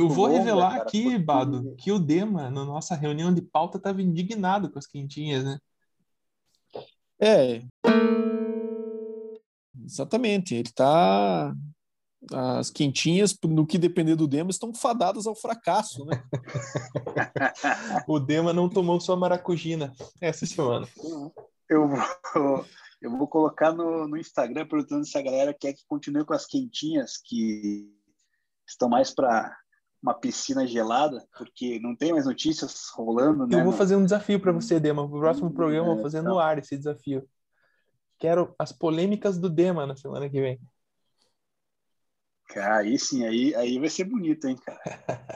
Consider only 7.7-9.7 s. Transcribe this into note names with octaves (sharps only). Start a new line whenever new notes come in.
A3 A#3 A4 A#4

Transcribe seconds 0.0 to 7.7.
eu vou longa, revelar cara, aqui, porque- Bado, que o Dema, na nossa reunião de pauta, estava indignado com as quentinhas, né? É,